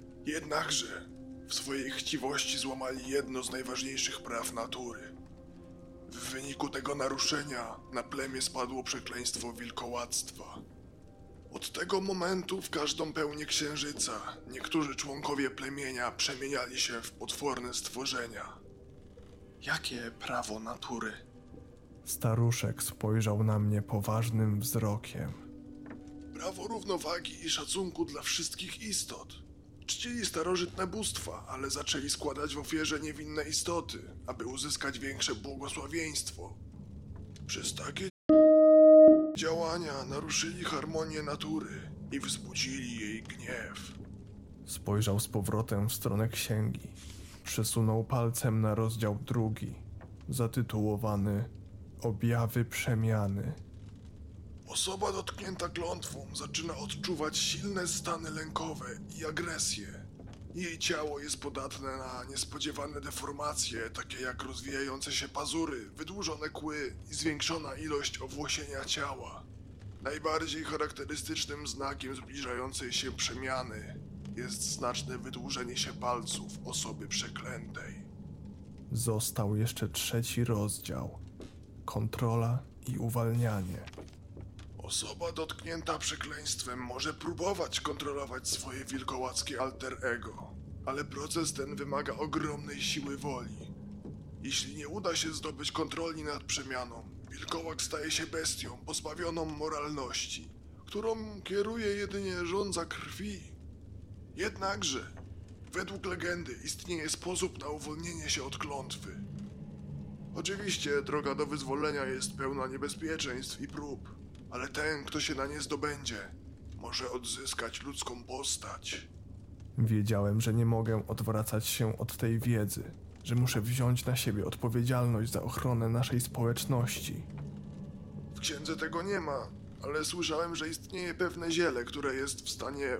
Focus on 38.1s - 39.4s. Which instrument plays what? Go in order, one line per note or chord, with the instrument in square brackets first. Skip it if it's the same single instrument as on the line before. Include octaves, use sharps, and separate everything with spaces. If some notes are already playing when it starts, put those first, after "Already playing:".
[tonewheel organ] D#4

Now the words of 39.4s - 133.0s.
działania naruszyli harmonię natury i wzbudzili jej gniew. Spojrzał z powrotem w stronę księgi. Przesunął palcem na rozdział drugi, zatytułowany Objawy przemiany. Osoba dotknięta klątwą zaczyna odczuwać silne stany lękowe i agresję. Jej ciało jest podatne na niespodziewane deformacje, takie jak rozwijające się pazury, wydłużone kły i zwiększona ilość owłosienia ciała. Najbardziej charakterystycznym znakiem zbliżającej się przemiany jest znaczne wydłużenie się palców osoby przeklętej. Został jeszcze trzeci rozdział. Kontrola i uwalnianie. Osoba dotknięta przekleństwem może próbować kontrolować swoje wilkołackie alter ego, ale proces ten wymaga ogromnej siły woli. Jeśli nie uda się zdobyć kontroli nad przemianą, wilkołak staje się bestią pozbawioną moralności, którą kieruje jedynie żądza krwi. Jednakże, według legendy istnieje sposób na uwolnienie się od klątwy. Oczywiście droga do wyzwolenia jest pełna niebezpieczeństw i prób, ale ten, kto się na nie zdobędzie, może odzyskać ludzką postać. Wiedziałem, że nie mogę odwracać się od tej wiedzy, że muszę wziąć na siebie odpowiedzialność za ochronę naszej społeczności. W księdze tego nie ma, ale słyszałem, że istnieje pewne ziele, które jest w stanie